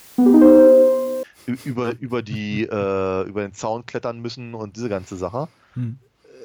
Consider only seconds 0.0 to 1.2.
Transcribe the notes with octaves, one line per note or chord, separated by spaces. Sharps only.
B3
G4
D#4
C5